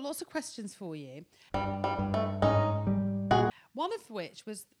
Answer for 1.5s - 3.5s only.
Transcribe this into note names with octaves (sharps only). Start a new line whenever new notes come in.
G2 G3
G3
G2
A3
G#2 C#4 D#4
G3
A#2 F#4 G#4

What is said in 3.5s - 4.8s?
One of which was